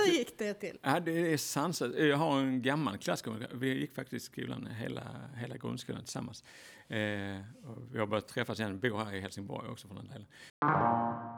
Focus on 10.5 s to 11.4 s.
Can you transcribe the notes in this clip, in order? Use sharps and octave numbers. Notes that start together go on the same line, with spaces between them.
D3
D#3
G2
A#2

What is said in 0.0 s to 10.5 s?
Hur gick det till? Ja, det är sansat. Jag har en gammal klasskamrat. Vi gick faktiskt i skolan hela, hela grundskolan tillsammans. Eh, vi har börjat träffas igen, bor här i Helsingborg också för den delen.